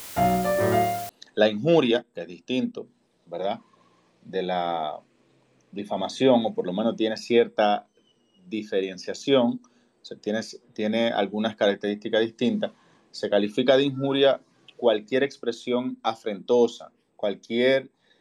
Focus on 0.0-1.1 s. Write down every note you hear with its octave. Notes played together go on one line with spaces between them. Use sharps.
B1 F5
D5
A2 F#3
F5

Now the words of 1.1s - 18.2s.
La injuria, que es distinto, ¿verdad? De la difamación, o por lo menos tiene cierta diferenciación, tiene, algunas características distintas, se califica de injuria cualquier expresión afrentosa, cualquier